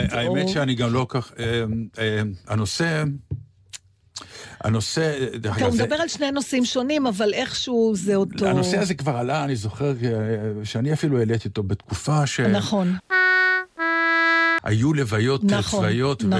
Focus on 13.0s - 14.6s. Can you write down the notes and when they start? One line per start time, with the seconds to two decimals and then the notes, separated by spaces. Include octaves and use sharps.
13.12 F#4
13.80 E4